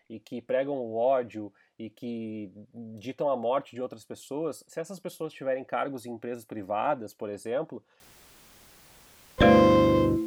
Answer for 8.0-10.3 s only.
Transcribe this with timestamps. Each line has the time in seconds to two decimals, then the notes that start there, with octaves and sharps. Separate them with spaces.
9.41 D2 G2 B2 A3 E4 B4 C5 D5